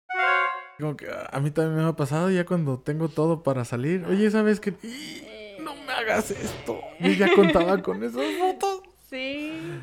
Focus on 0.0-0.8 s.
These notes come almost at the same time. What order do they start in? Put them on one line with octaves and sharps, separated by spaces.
F#5 F#4 F5 C5 C#5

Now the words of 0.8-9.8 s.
como que ah, a mí también me ha pasado ya cuando tengo todo para salir. Oye, ¿sabes qué? Eh. No me hagas esto. Yo ya contaba con esas fotos. Sí.